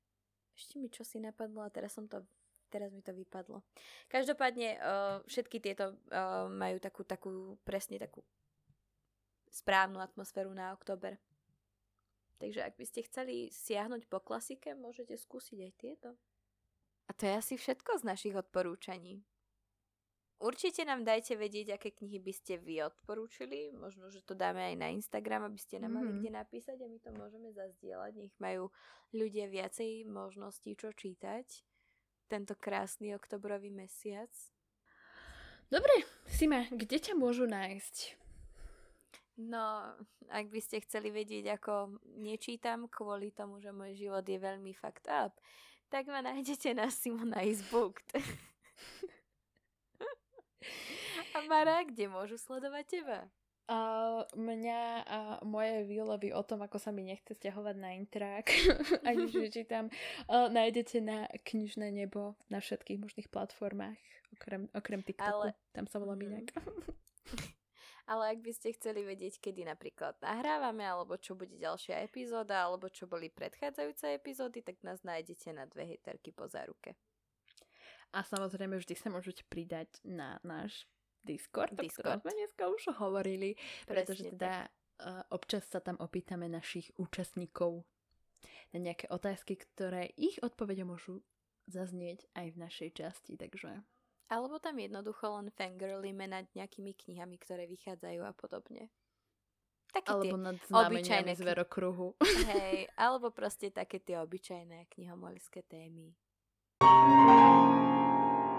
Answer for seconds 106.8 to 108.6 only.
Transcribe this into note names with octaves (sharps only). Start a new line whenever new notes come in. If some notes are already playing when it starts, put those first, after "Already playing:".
C3 A#5 C#6
C#4
A#5
C6
A#3 G5 A#5
G#5 C6
F3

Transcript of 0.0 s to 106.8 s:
ešte mi čo si napadlo a teraz som to teraz mi to vypadlo. Každopádne uh, všetky tieto uh, majú takú, takú presne takú správnu atmosféru na október. Takže ak by ste chceli siahnuť po klasike, môžete skúsiť aj tieto. A to je asi všetko z našich odporúčaní. Určite nám dajte vedieť, aké knihy by ste vy odporúčili. Možno, že to dáme aj na Instagram, aby ste nám mali mm. kde napísať a my to môžeme zazdieľať. Nech majú ľudia viacej možností, čo čítať tento krásny oktobrový mesiac. Dobre, Sima, kde ťa môžu nájsť? No, ak by ste chceli vedieť, ako nečítam kvôli tomu, že môj život je veľmi fucked up, tak ma nájdete na Simona is booked. A Mara, kde môžu sledovať teba? Uh, mňa a moje výlevy o tom, ako sa mi nechce stiahovať na intrak, ani že čítam, uh, nájdete na knižné nebo na všetkých možných platformách, okrem, okrem TikToku. Ale... Tam sa volám mm. inak. ale ak by ste chceli vedieť, kedy napríklad nahrávame, alebo čo bude ďalšia epizóda, alebo čo boli predchádzajúce epizódy, tak nás nájdete na dve hejterky po záruke. A samozrejme vždy sa môžete pridať na náš Discord, Discord. o ktorom sme dneska už hovorili, pretože teda občas sa tam opýtame našich účastníkov na nejaké otázky, ktoré ich odpovede môžu zaznieť aj v našej časti, takže... Alebo tam jednoducho len fangirlíme nad nejakými knihami, ktoré vychádzajú a podobne. Také alebo nad znameniami z verokruhu. Hej, alebo proste také tie obyčajné knihomolské témy.